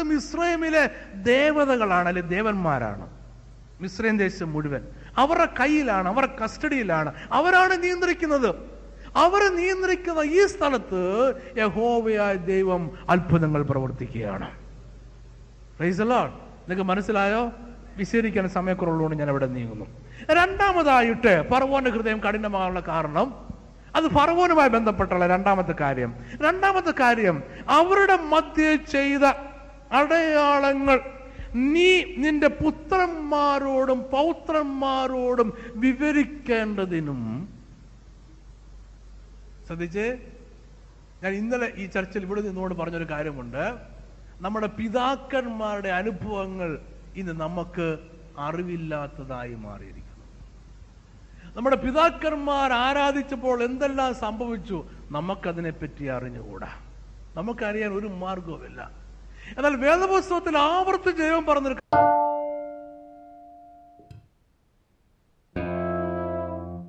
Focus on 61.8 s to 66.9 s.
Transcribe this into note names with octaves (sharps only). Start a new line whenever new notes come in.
D4 F5
F2 F3 E4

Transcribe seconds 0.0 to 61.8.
മിശ്രൈമിലെ ദേവതകളാണ് അല്ലെ ദേവന്മാരാണ്. മിശ്രൈം ദേശം മുഴുവൻ. അവരുടെ കയ്യിലാണ് അവരുടെ കസ്റ്റഡിയിലാണ്. അവരാണ് നിയന്ത്രിക്കുന്നത്. അവർ നിയന്ത്രിക്കുന്ന ഈ സ്ഥലത്ത് യഹോവയായ ദൈവം അത്ഭുതങ്ങൾ പ്രവർത്തിക്കുകയാണ്. Lord. നിങ്ങൾക്ക് മനസ്സിലായോ? വിശദീകരിക്കാൻ സമയക്കുറവുള്ളതുകൊണ്ട് ഞാൻ അവിടെ നീങ്ങുന്നു. രണ്ടാമതായിട്ട് ഫറവോന്റെ ഹൃദയം കഠിനമാകാനുള്ള കാരണം അത് ഫറവോനുമായി ബന്ധപ്പെട്ടുള്ള രണ്ടാമത്തെ കാര്യം. രണ്ടാമത്തെ കാര്യം അവരുടെ മധ്യ ചെയ്ത അടയാളങ്ങൾ. നീ നിന്റെ പുത്രന്മാരോടും പൗത്രന്മാരോടും വിവരിക്കേണ്ടതിനും ശ്രദ്ധിച്ച്? ഞാൻ ഇന്നലെ ഈ ചർച്ചയിൽ ഇവിടെ നിന്നുകൊണ്ട് പറഞ്ഞൊരു കാര്യമുണ്ട്. നമ്മുടെ പിതാക്കന്മാരുടെ അനുഭവങ്ങൾ ഇന്ന് നമുക്ക് അറിവില്ലാത്തതായി മാറിയിരിക്കുന്നു. നമ്മുടെ പിതാക്കന്മാർ ആരാധിച്ചപ്പോൾ എന്തെല്ലാം സംഭവിച്ചു? നമുക്കതിനെപ്പറ്റി അറിഞ്ഞുകൂടാ. നമുക്കറിയാൻ ഒരു മാർഗവുമില്ല. എന്നാൽ വേദപുസ്തകത്തിൽ ആവർത്തിച്ച് ദൈവം പറഞ്ഞൊരു